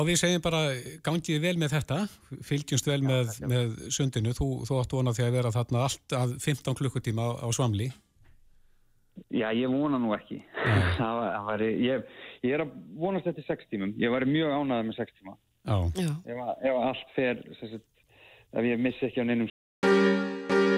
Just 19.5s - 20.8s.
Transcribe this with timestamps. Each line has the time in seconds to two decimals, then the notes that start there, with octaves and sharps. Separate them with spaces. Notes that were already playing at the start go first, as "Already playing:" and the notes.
19.83 G3 C#4 G4 A#4
20.49 G3 C#4 G4 A#4